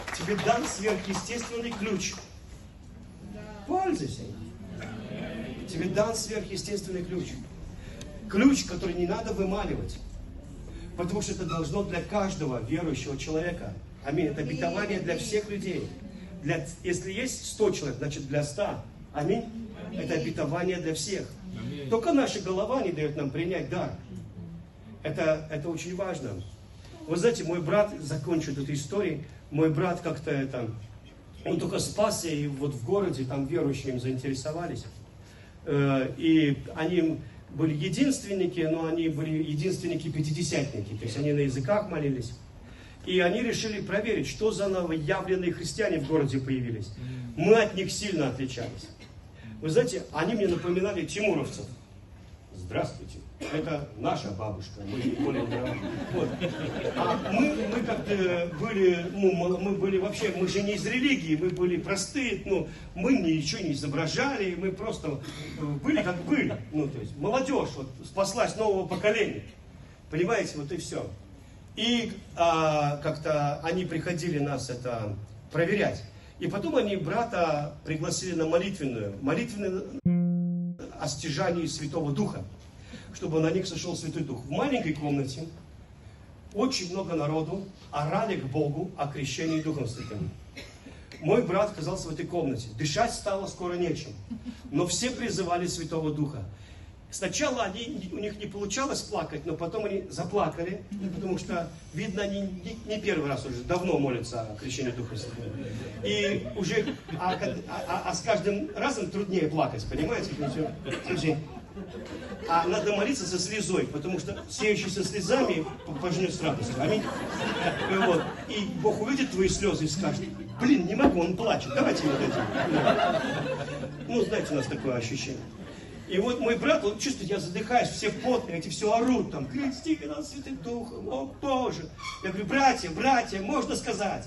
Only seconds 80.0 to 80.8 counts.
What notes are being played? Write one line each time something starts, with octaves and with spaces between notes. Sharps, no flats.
F3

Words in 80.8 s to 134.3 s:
о стяжании Святого Духа, чтобы на них сошел Святой Дух. В маленькой комнате очень много народу орали к Богу о крещении Духом Святым. Мой брат оказался в этой комнате. Дышать стало скоро нечем. Но все призывали Святого Духа. Сначала они, у них не получалось плакать, но потом они заплакали, потому что, видно, они не, не первый раз уже давно молятся о крещении Духа Святого. И уже, а, а, а с каждым разом труднее плакать, понимаете? Слушай, а надо молиться со слезой, потому что сеющий со слезами пожнет с радостью. Аминь. И, вот. и Бог увидит твои слезы и скажет, блин, не могу, он плачет, давайте ему дадим. Ну, знаете, у нас такое ощущение. И вот мой брат, он чувствует, я задыхаюсь, все потные, эти все орут, там, крести нас Святым Духом, о, тоже. Я говорю, братья, братья, можно сказать?